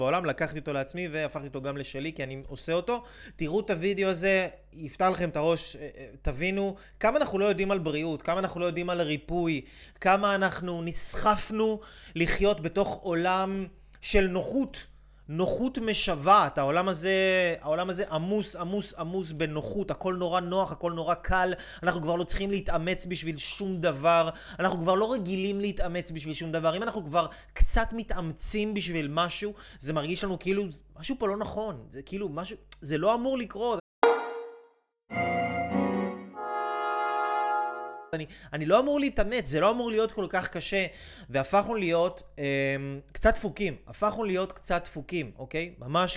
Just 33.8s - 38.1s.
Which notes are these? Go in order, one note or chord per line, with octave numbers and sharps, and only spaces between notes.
A#4
F2 A#2 F3 B3 C#4 F5
G3 A#3 B3 C#4 F#4
B2 F4 G#4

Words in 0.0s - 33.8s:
בעולם, לקחתי אותו לעצמי והפכתי אותו גם לשלי, כי אני עושה אותו. תראו את הוידאו הזה, יפתח לכם את הראש, אה, אה, תבינו כמה אנחנו לא יודעים על בריאות, כמה אנחנו לא יודעים על ריפוי, כמה אנחנו נסחפנו לחיות בתוך עולם של נוחות. נוחות משוועת, העולם הזה, העולם הזה עמוס, עמוס, עמוס בנוחות, הכל נורא נוח, הכל נורא קל, אנחנו כבר לא צריכים להתאמץ בשביל שום דבר, אנחנו כבר לא רגילים להתאמץ בשביל שום דבר, אם אנחנו כבר קצת מתאמצים בשביל משהו, זה מרגיש לנו כאילו, משהו פה לא נכון, זה כאילו משהו, זה לא אמור לקרות,